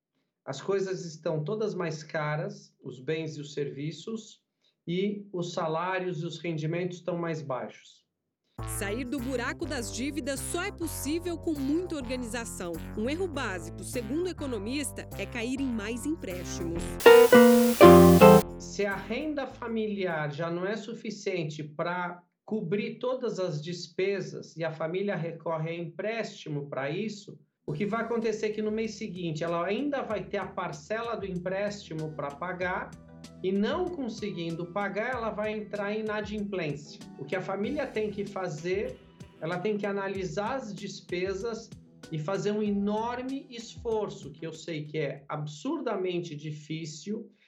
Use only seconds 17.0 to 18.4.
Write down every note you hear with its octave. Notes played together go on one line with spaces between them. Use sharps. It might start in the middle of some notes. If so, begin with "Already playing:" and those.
B3 A#4 A5
A#3 B4
F2 G#2 F4 G4 D5
E2 G3 A4 C5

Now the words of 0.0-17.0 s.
As coisas estão todas mais caras, os bens e os serviços, e os salários e os rendimentos estão mais baixos. Sair do buraco das dívidas só é possível com muita organização. Um erro básico, segundo o economista, é cair em mais empréstimos.